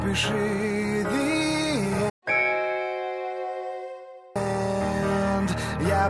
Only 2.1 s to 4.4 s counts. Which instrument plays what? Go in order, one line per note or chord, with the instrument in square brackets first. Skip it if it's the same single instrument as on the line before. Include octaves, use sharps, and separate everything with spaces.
[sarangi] F#4 [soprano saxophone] C5 [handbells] D#5 G#5 E6 [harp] G#6 C#7 D7